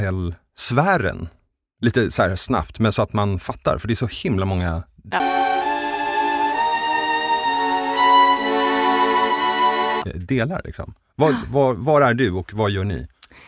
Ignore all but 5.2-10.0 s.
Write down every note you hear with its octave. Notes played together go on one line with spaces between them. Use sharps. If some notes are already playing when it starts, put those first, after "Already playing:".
Already playing: C#4 F#4 A4 G5
D4 F4 G#4 A5
A#3 D#4 G4 A#5
C#4 F#4 A4
B5
A3 C#4 F#4 A4 B5
A3 D4 F#4 A4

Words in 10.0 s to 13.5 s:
eh, delar. Liksom. Var, var, var är du och vad gör ni?